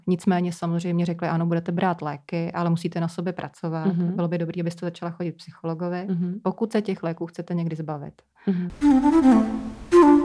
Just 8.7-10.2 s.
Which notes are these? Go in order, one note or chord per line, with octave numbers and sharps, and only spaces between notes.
D4
C4
D4
E4
C4
A3
F4
D4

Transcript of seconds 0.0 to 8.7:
Nicméně samozřejmě řekli, ano, budete brát léky, ale musíte na sobě pracovat. Mm-hmm. Bylo by dobré, abyste začala chodit psychologovi, mm-hmm. pokud se těch léků chcete někdy zbavit. Mm-hmm.